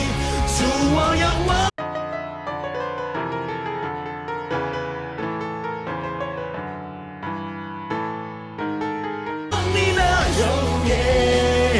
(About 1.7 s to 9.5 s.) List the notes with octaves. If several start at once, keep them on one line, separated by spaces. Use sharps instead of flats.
F2 D3 D#5
D#5
E5
F2 D3 D5
C#5
B4
C5
B4
F2 C3 E3 A#4
A#4
A4
G#4
F2 D3 A4
A4
A#4
E2 C#3 E3 B4
B4
A2 E3 A4
A4
A#4
E2 C#3 E3 C5
C5
C#5
B4
F#2 D3
G2 E3
A2 E3 A4
G#2 D#3 A#4
A4
G#4
D#3 A#4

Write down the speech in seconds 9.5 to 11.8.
你的容颜，